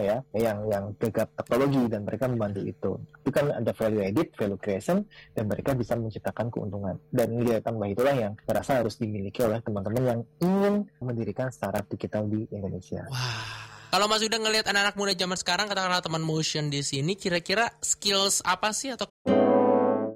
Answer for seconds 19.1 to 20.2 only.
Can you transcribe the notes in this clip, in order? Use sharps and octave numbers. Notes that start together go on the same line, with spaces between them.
A2 G#3 B3 C4 D4 C#5